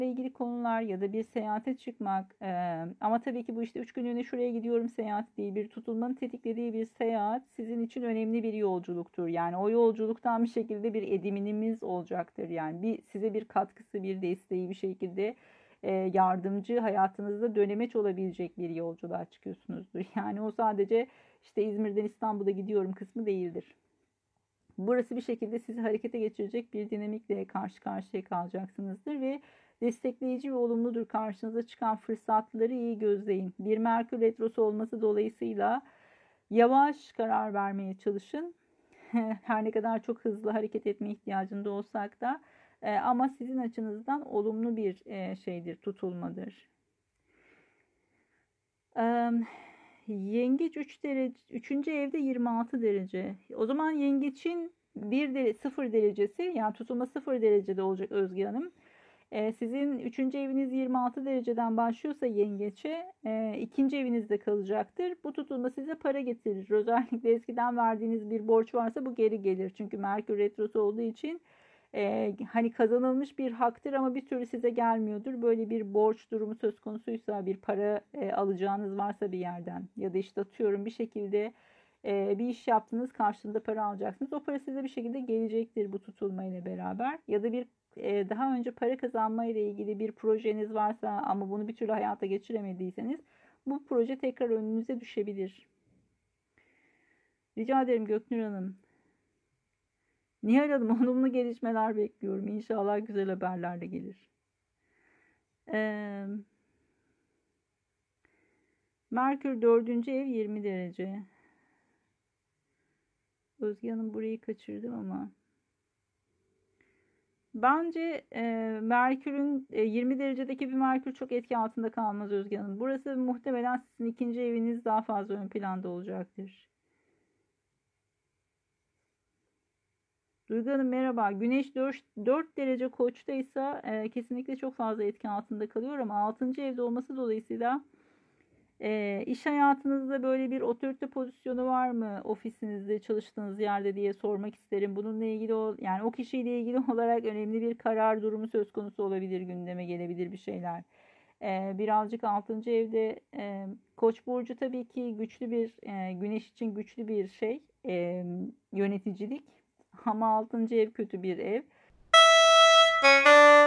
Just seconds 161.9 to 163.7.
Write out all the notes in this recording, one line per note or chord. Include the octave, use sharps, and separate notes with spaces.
E5
C#4
D4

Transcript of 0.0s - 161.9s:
ilgili konular ya da bir seyahate çıkmak. Ee, ama tabii ki bu işte üç günlüğüne şuraya gidiyorum seyahat değil. Bir tutulmanın tetiklediği bir seyahat sizin için önemli bir yolculuktur. Yani o yolculuktan bir şekilde bir ediniminiz olacaktır. Yani bir size bir katkısı, bir desteği bir şekilde e, yardımcı hayatınızda dönemeç olabilecek bir yolculuğa çıkıyorsunuzdur. Yani o sadece işte İzmir'den İstanbul'a gidiyorum kısmı değildir. Burası bir şekilde sizi harekete geçirecek bir dinamikle karşı karşıya kalacaksınızdır ve destekleyici ve olumludur karşınıza çıkan fırsatları iyi gözleyin. Bir Merkür Retrosu olması dolayısıyla yavaş karar vermeye çalışın. Her ne kadar çok hızlı hareket etme ihtiyacında olsak da e, ama sizin açınızdan olumlu bir e, şeydir, tutulmadır. Yengeç 3 derece 3. evde 26 derece. O zaman yengeçin 1 derece 0 derecesi yani tutulma 0 derecede olacak Özge Hanım. Ee, sizin 3. eviniz 26 dereceden başlıyorsa yengeçe e, ikinci evinizde kalacaktır. Bu tutulma size para getirir. Özellikle eskiden verdiğiniz bir borç varsa bu geri gelir. Çünkü Merkür Retrosu olduğu için e, hani kazanılmış bir haktır ama bir türlü size gelmiyordur. Böyle bir borç durumu söz konusuysa bir para e, alacağınız varsa bir yerden ya da işte atıyorum bir şekilde e, bir iş yaptınız karşılığında para alacaksınız. O para size bir şekilde gelecektir bu tutulma ile beraber ya da bir e, daha önce para kazanma ile ilgili bir projeniz varsa ama bunu bir türlü hayata geçiremediyseniz bu proje tekrar önünüze düşebilir. Rica ederim Göknur Hanım. Nihal Hanım olumlu gelişmeler bekliyorum. İnşallah güzel haberler de gelir. Ee, Merkür 4. ev 20 derece. Özge Hanım burayı kaçırdım ama. Bence e, Merkür'ün e, 20 derecedeki bir Merkür çok etki altında kalmaz Özge Hanım. Burası muhtemelen sizin ikinci eviniz daha fazla ön planda olacaktır. Duygu Hanım merhaba. Güneş 4, 4 derece koçtaysa e, kesinlikle çok fazla etki altında kalıyor ama 6. evde olması dolayısıyla e, iş hayatınızda böyle bir otorite pozisyonu var mı ofisinizde çalıştığınız yerde diye sormak isterim. Bununla ilgili o yani o kişiyle ilgili olarak önemli bir karar durumu söz konusu olabilir gündeme gelebilir bir şeyler. E, birazcık 6. evde e, Koç burcu tabii ki güçlü bir e, güneş için güçlü bir şey e, yöneticilik ama 6. ev kötü bir ev.